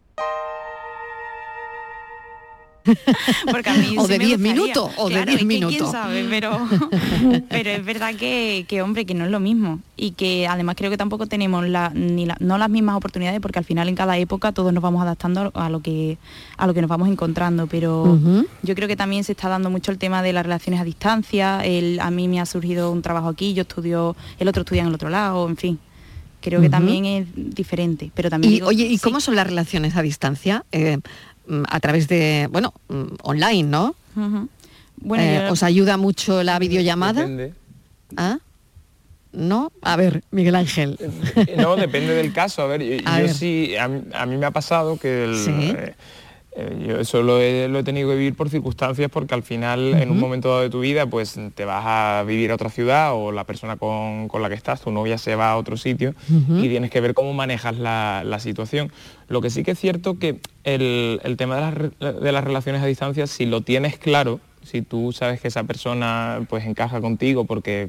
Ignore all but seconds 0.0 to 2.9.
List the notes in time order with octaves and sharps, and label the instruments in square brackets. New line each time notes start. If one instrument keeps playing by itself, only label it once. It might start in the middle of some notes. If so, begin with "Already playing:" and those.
[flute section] A#4 A5 [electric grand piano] D#5 G5 C6